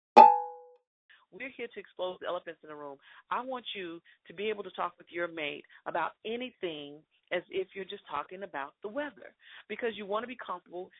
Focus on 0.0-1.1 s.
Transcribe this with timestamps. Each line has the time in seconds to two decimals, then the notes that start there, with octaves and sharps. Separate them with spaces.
0.17 B4 G#5 A5